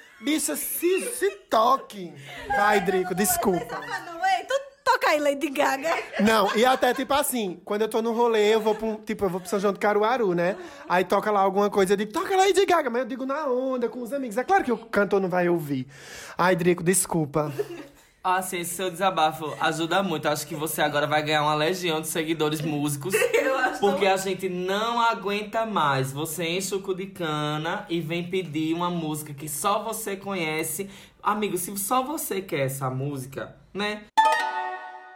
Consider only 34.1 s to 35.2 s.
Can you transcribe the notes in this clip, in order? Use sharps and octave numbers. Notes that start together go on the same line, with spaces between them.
A5
D#5
A#5
F#4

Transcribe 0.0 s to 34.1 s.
Bicha, se, se toque. Vai, Drico, desculpa. Toca aí, Lady Gaga. Não, e até tipo assim, quando eu tô no rolê, eu vou pra um, tipo, eu vou pro São João do Caruaru, né? Aí toca lá alguma coisa, eu digo, toca lá de Gaga, mas eu digo na onda, com os amigos. É claro que o cantor não vai ouvir. Ai, Drico, desculpa. Ah, sim, esse seu desabafo ajuda muito. Acho que você agora vai ganhar uma legião de seguidores músicos. Porque a gente não aguenta mais. Você enche o cu de cana e vem pedir uma música que só você conhece. Amigo, se só você quer essa música, né?